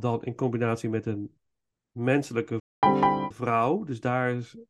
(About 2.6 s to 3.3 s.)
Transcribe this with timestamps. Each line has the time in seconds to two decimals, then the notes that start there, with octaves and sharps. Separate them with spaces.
2.83 D3 G3 C4 G5 B5
3.03 G5 B5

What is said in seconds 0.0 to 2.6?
dan in combinatie met een menselijke